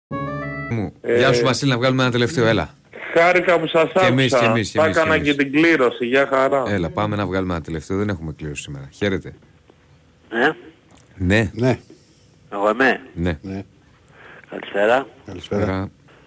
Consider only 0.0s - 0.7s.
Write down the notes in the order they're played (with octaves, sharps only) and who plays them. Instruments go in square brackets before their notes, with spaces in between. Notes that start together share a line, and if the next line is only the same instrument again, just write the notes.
[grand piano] D2 C#3 G#3 [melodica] C#5
[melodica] D5
E5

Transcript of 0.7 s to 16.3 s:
μου. Ε, Γεια σου, Βασίλη, να βγάλουμε ένα τελευταίο. Έλα. Χάρηκα που σας Και εμείς, άκουσα. και εμείς, και Θα εμείς, και έκανα εμείς. και την κλήρωση, για χαρά. Έλα, πάμε να βγάλουμε ένα τελευταίο. Δεν έχουμε κλήρωση σήμερα. Χαίρετε. Ναι, Ναι. Ναι. εγώ είμαι. Ναι. Καλησπέρα. Καλησπέρα.